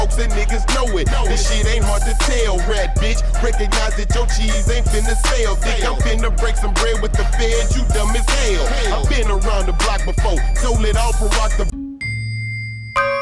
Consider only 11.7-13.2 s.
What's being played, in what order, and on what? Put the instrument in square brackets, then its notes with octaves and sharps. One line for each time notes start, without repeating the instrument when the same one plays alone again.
[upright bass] C#4
[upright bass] C2 A2 [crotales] C7
[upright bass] A#2 [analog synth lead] C#5 [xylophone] C6 D#6 G6 [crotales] D7